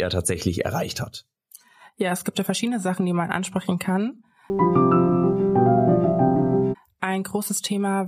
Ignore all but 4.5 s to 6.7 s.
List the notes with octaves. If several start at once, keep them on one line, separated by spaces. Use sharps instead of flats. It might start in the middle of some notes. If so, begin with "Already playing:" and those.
Already playing: G3
F3 B5
C3 D6
F3 E6
C3
G3
G3
B2 G5
F5
G3
E5
F3 D5
F3 E5
C3 G5
C3
G3